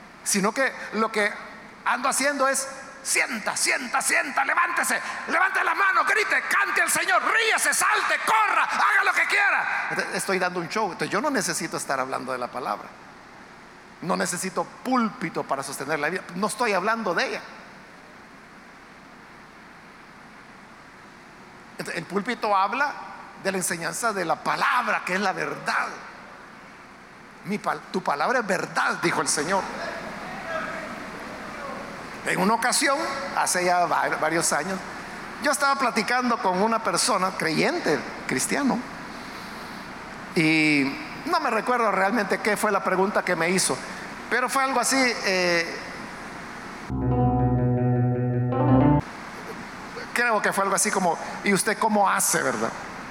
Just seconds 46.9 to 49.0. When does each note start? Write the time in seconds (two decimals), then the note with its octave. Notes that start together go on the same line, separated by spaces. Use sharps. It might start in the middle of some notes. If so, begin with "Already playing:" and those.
Already playing: C2
47.02 B2
47.11 B3
47.21 C2
47.39 B2
47.58 B2
47.77 B2
47.96 B2
48.15 B2
48.34 B2
48.52 B2 C4
48.60 D4
48.68 C2 C3 C4
48.81 D3 D4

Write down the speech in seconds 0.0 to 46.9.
sino que lo que ando haciendo es sienta, sienta, sienta, levántese, levante la mano, grite, cante al Señor, ríase, salte, corra, haga lo que quiera. Estoy dando un show, entonces yo no necesito estar hablando de la palabra. No necesito púlpito para sostener la vida, no estoy hablando de ella. El púlpito habla de la enseñanza de la palabra, que es la verdad. tu palabra es verdad, dijo el Señor. En una ocasión, hace ya varios años, yo estaba platicando con una persona creyente, cristiano, y no me recuerdo realmente qué fue la pregunta que me hizo, pero fue algo así, eh,